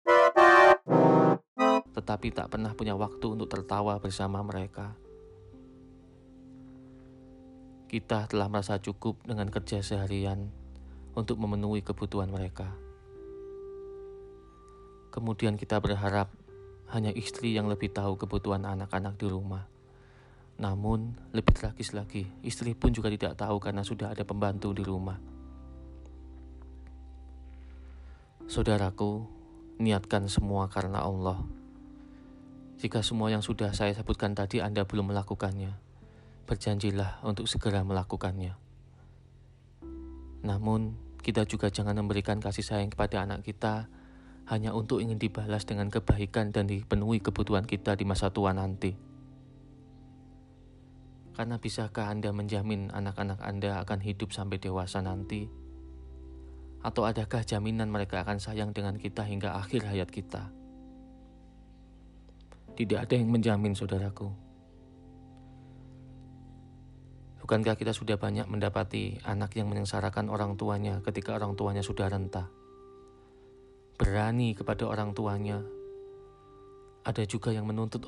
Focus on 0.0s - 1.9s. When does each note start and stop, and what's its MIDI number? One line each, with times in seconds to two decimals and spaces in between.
0.08 0.27 65
0.08 0.27 71
0.08 0.27 74
0.08 0.27 76
0.08 0.27 83
0.08 0.27 84
0.37 0.72 65
0.37 0.72 66
0.37 0.72 74
0.37 0.72 75
0.37 0.72 79
0.37 0.72 81
0.89 1.33 48
0.89 1.33 51
0.89 1.33 52
0.89 1.33 54
1.59 1.77 57
1.59 1.77 60
1.59 1.77 83
1.59 1.77 87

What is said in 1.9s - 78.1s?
tetapi tak pernah punya waktu untuk tertawa bersama mereka. Kita telah merasa cukup dengan kerja seharian untuk memenuhi kebutuhan mereka. Kemudian kita berharap hanya istri yang lebih tahu kebutuhan anak-anak di rumah. Namun, lebih tragis lagi, istri pun juga tidak tahu karena sudah ada pembantu di rumah. Saudaraku, niatkan semua karena Allah. Jika semua yang sudah saya sebutkan tadi Anda belum melakukannya, berjanjilah untuk segera melakukannya. Namun, kita juga jangan memberikan kasih sayang kepada anak kita hanya untuk ingin dibalas dengan kebaikan dan dipenuhi kebutuhan kita di masa tua nanti. Karena bisakah Anda menjamin anak-anak Anda akan hidup sampai dewasa nanti? Atau adakah jaminan mereka akan sayang dengan kita hingga akhir hayat kita? Tidak ada yang menjamin, saudaraku. Bukankah kita sudah banyak mendapati anak yang menyengsarakan orang tuanya ketika orang tuanya sudah renta? Berani kepada orang tuanya. Ada juga yang menuntut